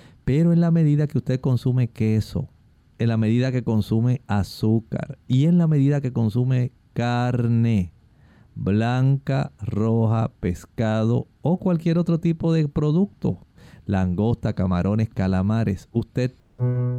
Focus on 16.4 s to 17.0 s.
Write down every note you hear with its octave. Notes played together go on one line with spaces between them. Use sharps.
B2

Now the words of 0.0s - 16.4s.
Pero en la medida que usted consume queso, en la medida que consume azúcar y en la medida que consume carne, blanca, roja, pescado o cualquier otro tipo de producto, langosta, camarones, calamares, usted